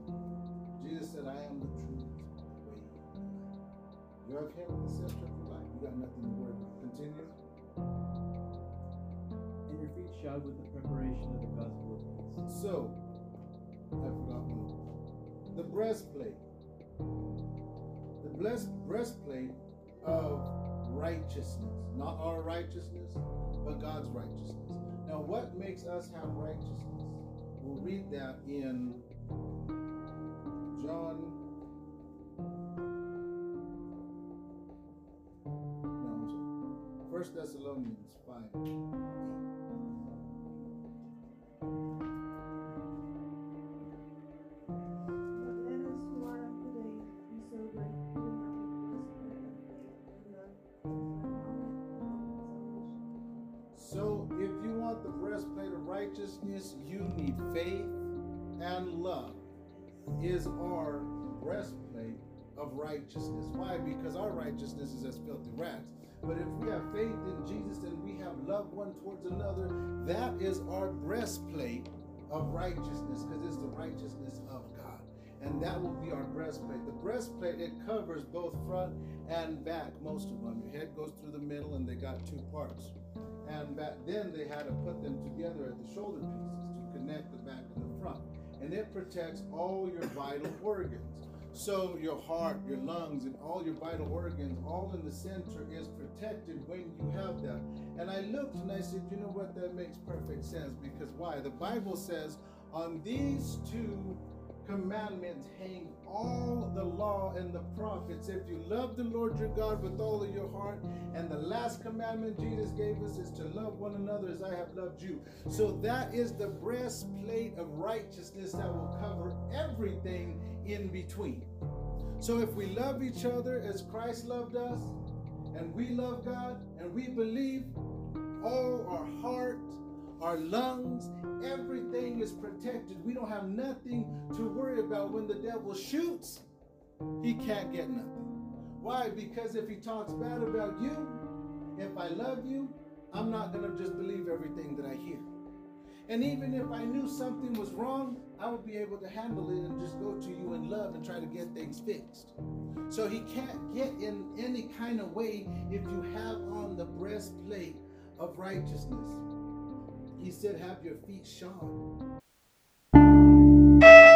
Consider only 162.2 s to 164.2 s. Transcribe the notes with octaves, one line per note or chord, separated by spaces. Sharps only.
C#2 D4
E5